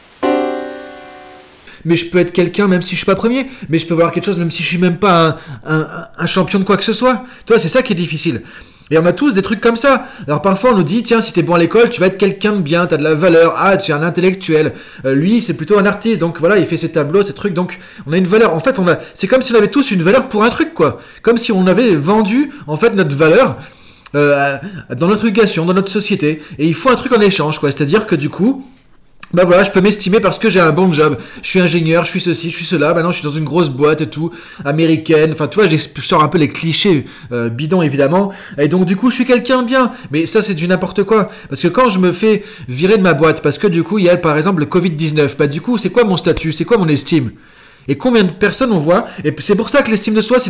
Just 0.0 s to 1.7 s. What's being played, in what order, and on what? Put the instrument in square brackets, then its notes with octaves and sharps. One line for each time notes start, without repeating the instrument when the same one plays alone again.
[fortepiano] C4 D4 F#4 G4